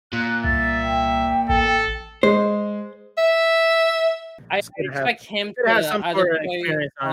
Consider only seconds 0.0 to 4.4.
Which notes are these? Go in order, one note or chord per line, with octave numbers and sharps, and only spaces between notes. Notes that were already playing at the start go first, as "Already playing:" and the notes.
A#2 F#6
C2 E5 A6
G5
A1 A4
G#3 C5
E5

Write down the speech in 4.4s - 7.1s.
I, I gonna have- expect him gonna have some either sort of play experience on